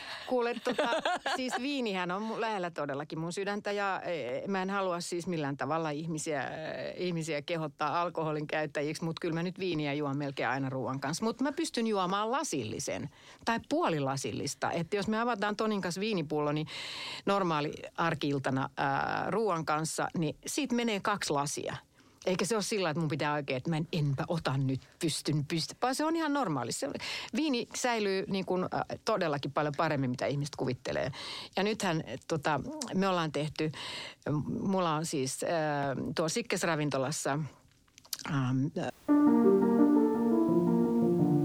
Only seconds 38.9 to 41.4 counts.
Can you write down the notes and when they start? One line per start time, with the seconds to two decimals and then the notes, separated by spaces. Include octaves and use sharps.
39.08 D4
39.27 A#3
39.44 G3
39.62 A#3
39.78 D4
39.96 A4
40.14 A#3
40.31 E4
40.48 F3
40.67 A#3
40.84 A#3
41.02 F3
41.19 D3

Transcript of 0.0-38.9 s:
Kuule, tota, siis viinihän on lähellä todellakin mun sydäntä ja e, mä en halua siis millään tavalla ihmisiä, e, ihmisiä kehottaa alkoholin käyttäjiksi, mutta kyllä mä nyt viiniä juon melkein aina ruoan kanssa. Mutta mä pystyn juomaan lasillisen tai puolilasillista. Että jos me avataan Tonin kanssa viinipullo, niin normaali arkiltana ruoan kanssa, niin siitä menee kaksi lasia. Eikä se ole sillä, että mun pitää oikein, että mä en, enpä ota nyt, pystyn, pystyn. Vaan se on ihan normaali. Se, viini säilyy niin kuin, äh, todellakin paljon paremmin, mitä ihmiset kuvittelee. Ja nythän tota, me ollaan tehty, mulla on siis äh, tuo Sikkes-ravintolassa ähm,